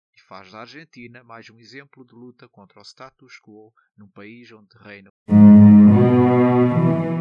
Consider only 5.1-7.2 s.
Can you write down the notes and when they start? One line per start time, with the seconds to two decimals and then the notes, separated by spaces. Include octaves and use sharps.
5.32 G#2
5.62 G#2
5.91 B2
6.80 E3